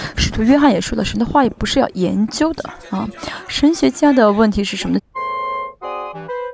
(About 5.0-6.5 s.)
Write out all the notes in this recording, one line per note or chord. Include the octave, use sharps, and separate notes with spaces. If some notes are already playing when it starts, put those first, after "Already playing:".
E2 A2 C5 C#5 C6
C4 F#4 G#4 D5 C6 D#6
G2 E3
B4 C5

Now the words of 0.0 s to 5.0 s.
使徒约翰也说了，神的话语不是要研究的啊。神学家的问题是什么呢？